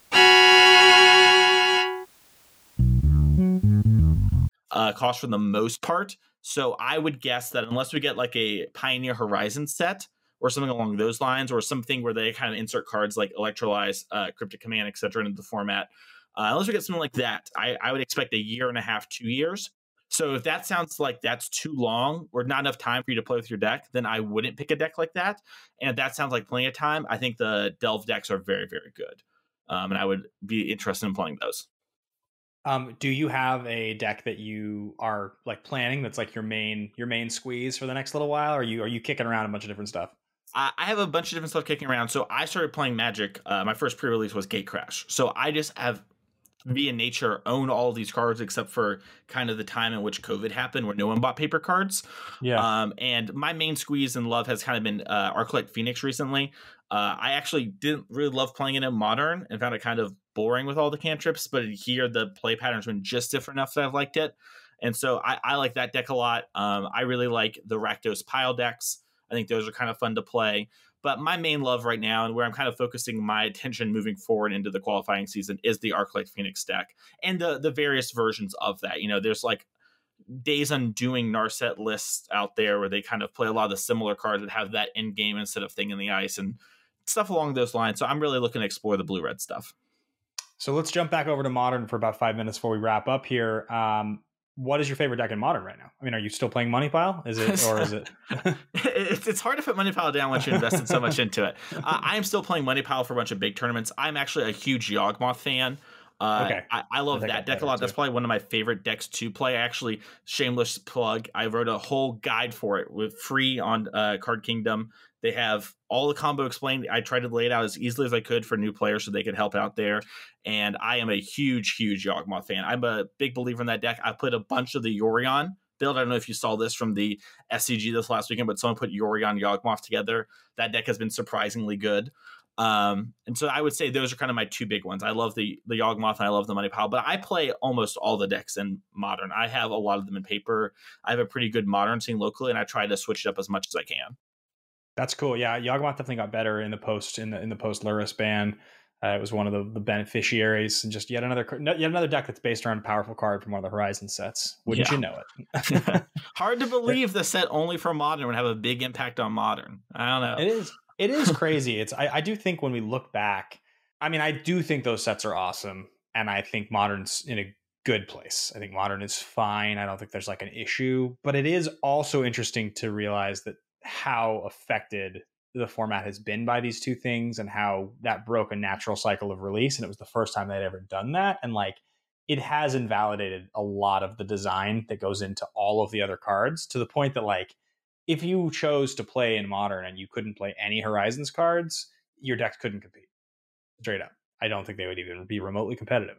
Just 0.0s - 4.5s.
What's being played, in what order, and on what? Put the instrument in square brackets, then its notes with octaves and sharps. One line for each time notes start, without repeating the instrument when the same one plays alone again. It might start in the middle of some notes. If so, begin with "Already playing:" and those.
[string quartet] F#4 G#5 B5 F6
[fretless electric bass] B1
D2
F#3
G#2
A2
D#2
G1
E1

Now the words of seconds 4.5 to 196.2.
uh, cost for the most part. So I would guess that unless we get like a Pioneer Horizon set or something along those lines, or something where they kind of insert cards like Electrolyze, uh, Cryptic Command, etc., into the format, uh, unless we get something like that, I, I would expect a year and a half, two years. So if that sounds like that's too long or not enough time for you to play with your deck, then I wouldn't pick a deck like that. And if that sounds like plenty of time, I think the Delve decks are very, very good. Um, and I would be interested in playing those. Um, do you have a deck that you are like planning that's like your main your main squeeze for the next little while? Or are you are you kicking around a bunch of different stuff? I have a bunch of different stuff kicking around. So I started playing Magic. Uh, my first pre-release was Gatecrash. So I just have via nature own all these cards except for kind of the time in which COVID happened where no one bought paper cards. Yeah. Um, and my main squeeze and love has kind of been uh, Arclight Phoenix recently. Uh, I actually didn't really love playing it in modern and found it kind of boring with all the cantrips, but here the play pattern's been just different enough that I've liked it. And so I, I like that deck a lot. Um, I really like the Rakdos pile decks. I think those are kind of fun to play. But my main love right now, and where I'm kind of focusing my attention moving forward into the qualifying season, is the Arclight Phoenix deck and the the various versions of that. You know, there's like Days Undoing Narset lists out there where they kind of play a lot of the similar cards that have that end game instead of thing in the ice and stuff along those lines. So I'm really looking to explore the blue red stuff. So let's jump back over to modern for about five minutes before we wrap up here. Um, what is your favorite deck in modern right now? I mean, are you still playing Money Pile? Is it or is it? it's hard to put Money Pile down once you invested so much into it. Uh, I am still playing Money Pile for a bunch of big tournaments. I'm actually a huge Yawgmoth fan. Uh, okay. I, I love I that deck a lot. That's probably one of my favorite decks to play. Actually, shameless plug. I wrote a whole guide for it with free on uh, Card Kingdom. They have all the combo explained. I tried to lay it out as easily as I could for new players so they could help out there. And I am a huge, huge Yawgmoth fan. I'm a big believer in that deck. I put a bunch of the Yorion build. I don't know if you saw this from the SCG this last weekend, but someone put Yorion Yawgmoth together. That deck has been surprisingly good. Um, and so I would say those are kind of my two big ones. I love the the Yawgmoth and I love the Money Pile, but I play almost all the decks in modern. I have a lot of them in paper. I have a pretty good modern scene locally, and I try to switch it up as much as I can. That's cool. Yeah, Yawgmoth definitely got better in the post in the in the post Lurrus ban. Uh, it was one of the, the beneficiaries, and just yet another yet another deck that's based around a powerful card from one of the Horizon sets. Wouldn't yeah. you know it? Hard to believe the set only for modern would have a big impact on modern. I don't know. It is it is crazy. It's I, I do think when we look back, I mean, I do think those sets are awesome, and I think modern's in a good place. I think modern is fine. I don't think there's like an issue, but it is also interesting to realize that how affected the format has been by these two things and how that broke a natural cycle of release and it was the first time they'd ever done that and like it has invalidated a lot of the design that goes into all of the other cards to the point that like if you chose to play in modern and you couldn't play any Horizons cards, your deck couldn't compete. Straight up. I don't think they would even be remotely competitive.